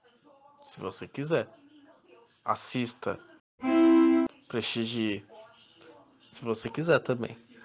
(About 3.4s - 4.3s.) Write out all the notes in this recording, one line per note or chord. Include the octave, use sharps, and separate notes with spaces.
C4 E4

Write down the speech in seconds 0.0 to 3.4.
Se você quiser. Assista,